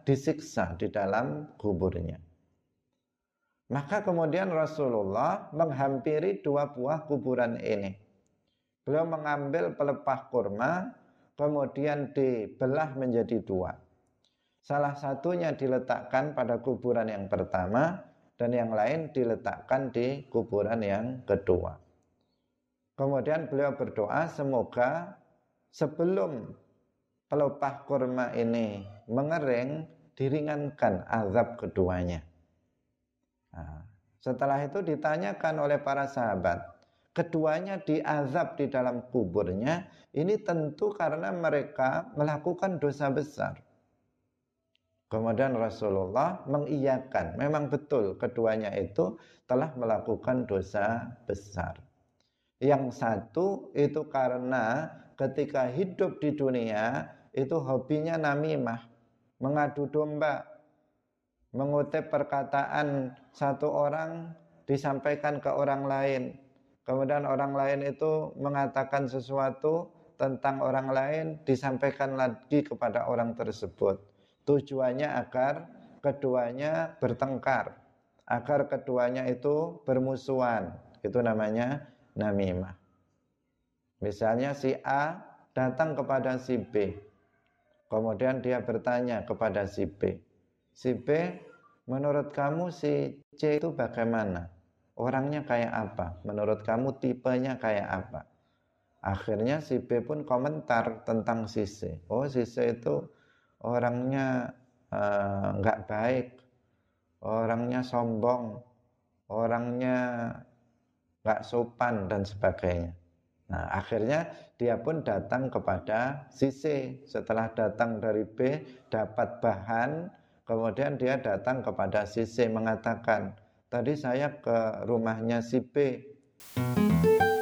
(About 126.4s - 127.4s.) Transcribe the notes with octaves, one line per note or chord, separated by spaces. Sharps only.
B2
G#3
E2
A4
G5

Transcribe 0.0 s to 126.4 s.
disiksa di dalam kuburnya. Maka kemudian Rasulullah menghampiri dua buah kuburan ini. Beliau mengambil pelepah kurma, kemudian dibelah menjadi dua. Salah satunya diletakkan pada kuburan yang pertama, dan yang lain diletakkan di kuburan yang kedua. Kemudian beliau berdoa semoga sebelum pelepah kurma ini mengering, diringankan azab keduanya. Nah, setelah itu ditanyakan oleh para sahabat, keduanya diazab di dalam kuburnya, ini tentu karena mereka melakukan dosa besar. Kemudian Rasulullah mengiyakan, memang betul keduanya itu telah melakukan dosa besar. Yang satu itu karena ketika hidup di dunia itu hobinya namimah, mengadu domba, mengutip perkataan satu orang disampaikan ke orang lain. Kemudian orang lain itu mengatakan sesuatu tentang orang lain disampaikan lagi kepada orang tersebut. Tujuannya agar keduanya bertengkar, agar keduanya itu bermusuhan. Itu namanya namimah. Misalnya si A datang kepada si B Kemudian dia bertanya kepada si B. Si B, menurut kamu si C itu bagaimana? Orangnya kayak apa? Menurut kamu tipenya kayak apa? Akhirnya si B pun komentar tentang si C. Oh si C itu orangnya eh, nggak uh, baik, orangnya sombong, orangnya nggak sopan dan sebagainya. Nah, akhirnya dia pun datang kepada si C. Setelah datang dari B, dapat bahan, kemudian dia datang kepada si C mengatakan, tadi saya ke rumahnya si B,